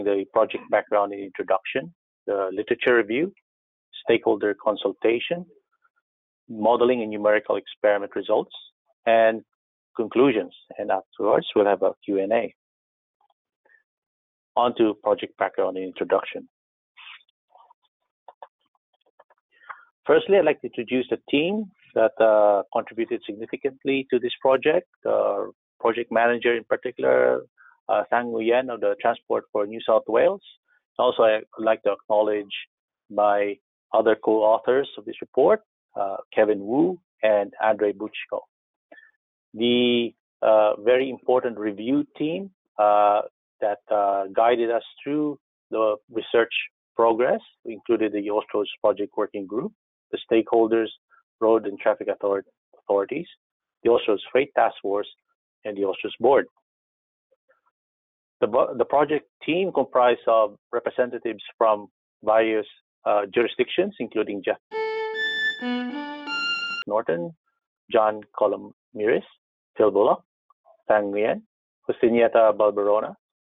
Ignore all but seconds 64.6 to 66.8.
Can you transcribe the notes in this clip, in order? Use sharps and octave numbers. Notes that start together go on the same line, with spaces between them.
A4
A6
B3
D4
F6